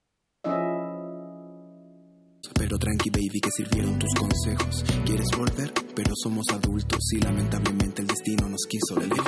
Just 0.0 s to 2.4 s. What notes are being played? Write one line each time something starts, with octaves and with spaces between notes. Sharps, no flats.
F3 C#4 E4 D#5 E5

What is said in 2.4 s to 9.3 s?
Pero tranqui, baby, que sirvieron tus consejos. ¿Quieres volver? Pero somos adultos y lamentablemente el destino nos quiso de lejos.